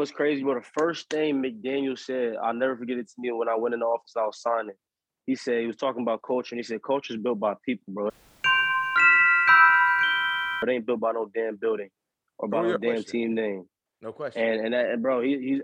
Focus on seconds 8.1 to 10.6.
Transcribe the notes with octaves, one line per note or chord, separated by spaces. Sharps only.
C6 G6 D7 F7
F6 B6 E7
B5 E6 G6 D7
G6 D7 G7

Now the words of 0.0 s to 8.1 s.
it's crazy? But the first thing McDaniel said, I'll never forget it to me when I went in the office, I was signing. He said he was talking about culture, and he said culture is built by people, bro.